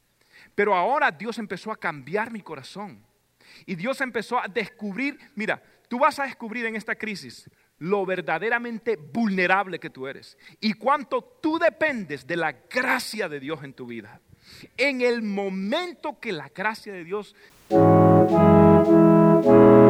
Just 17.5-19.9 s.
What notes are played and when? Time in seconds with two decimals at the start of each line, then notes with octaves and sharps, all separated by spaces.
17.72 G#2 E3 G#3 C#4 F#4
18.30 F#2 E3 G#3 E4 G#4
18.86 E3 G#3 E4
19.44 B2 G#3 C#4 E4 G#4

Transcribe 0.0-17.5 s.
Pero ahora Dios empezó a cambiar mi corazón. Y Dios empezó a descubrir, mira, tú vas a descubrir en esta crisis lo verdaderamente vulnerable que tú eres y cuánto tú dependes de la gracia de Dios en tu vida. En el momento que la gracia de Dios,